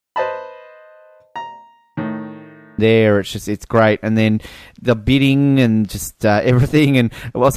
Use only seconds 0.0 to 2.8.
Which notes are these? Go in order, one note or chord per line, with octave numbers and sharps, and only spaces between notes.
B4 C5 D#5 A5 B5
A#5
A2 D#3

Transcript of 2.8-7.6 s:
there it's just it's great. And then the bidding and just uh, everything. And was